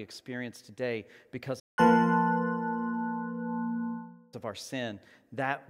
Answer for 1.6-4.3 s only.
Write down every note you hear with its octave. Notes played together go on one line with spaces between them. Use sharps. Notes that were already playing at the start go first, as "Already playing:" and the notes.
F3 A#3 B4 A5 C6 F#6